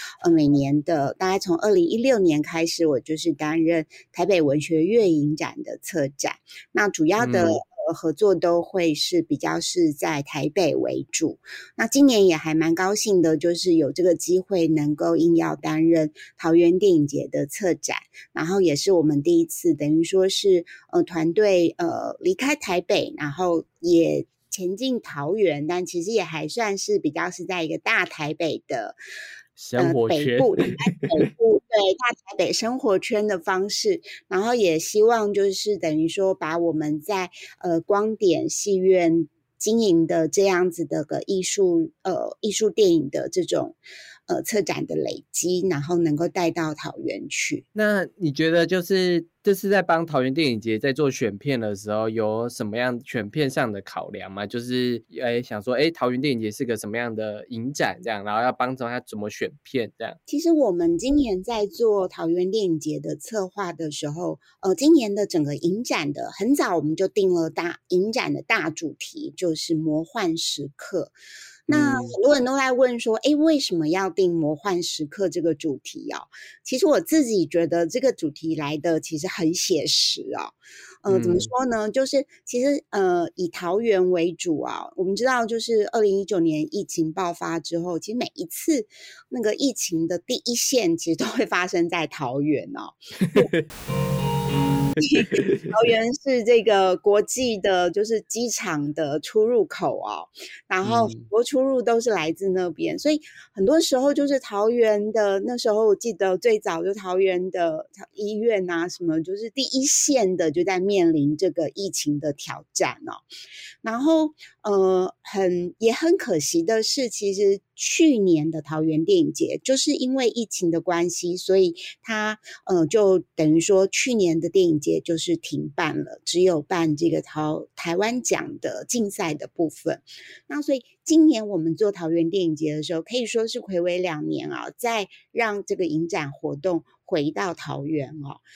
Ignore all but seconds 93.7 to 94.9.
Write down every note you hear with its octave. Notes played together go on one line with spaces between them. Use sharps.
D2 C#3 F#3 A#4 C5
G#4 A#4
D2 C#3 F#3 G#4 A#4